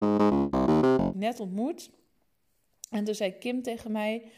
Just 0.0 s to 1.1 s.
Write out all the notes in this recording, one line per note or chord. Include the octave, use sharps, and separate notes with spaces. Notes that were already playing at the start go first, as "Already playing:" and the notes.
G#2
G#2
C#2
C2
D#2
C3
F#1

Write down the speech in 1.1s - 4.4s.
net ontmoet. En toen zei Kim tegen mij,